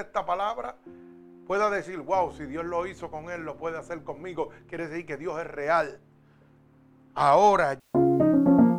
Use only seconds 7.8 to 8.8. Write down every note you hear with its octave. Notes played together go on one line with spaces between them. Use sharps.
C#3 F4
F3 D#4
C#4
F3 C#4
A#3